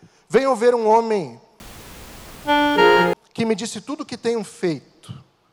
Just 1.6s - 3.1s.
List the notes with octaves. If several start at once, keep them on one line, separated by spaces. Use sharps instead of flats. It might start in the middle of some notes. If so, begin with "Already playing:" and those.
D4
F3 G#4 A#4